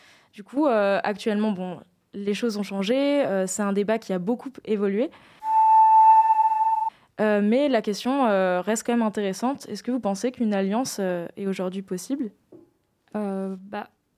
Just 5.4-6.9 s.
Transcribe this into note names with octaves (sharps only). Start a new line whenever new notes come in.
A5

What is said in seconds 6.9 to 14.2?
euh, mais la question reste quand même intéressante. Est-ce que vous pensez qu'une alliance est aujourd'hui possible? Bah,